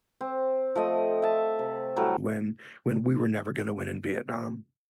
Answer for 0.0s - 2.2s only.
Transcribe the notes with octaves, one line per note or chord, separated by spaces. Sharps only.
C4
F3 A3 D#5
E5 A5
C3
A2 F#3 G3 A4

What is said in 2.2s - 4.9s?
when when we were never going to win in Vietnam.